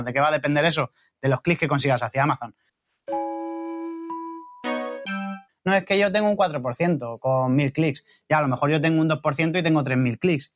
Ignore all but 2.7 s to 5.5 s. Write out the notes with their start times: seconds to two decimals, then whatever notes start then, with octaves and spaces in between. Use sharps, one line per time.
3.08 E4 C#5 G#5
4.10 B5
4.64 B3 D#4 C#5 C#6
5.06 G3 G5 E6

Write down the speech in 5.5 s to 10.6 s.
no es que yo tengo un 4% con 1000 clics. Ya, a lo mejor yo tengo un 2% y tengo 3000 clics.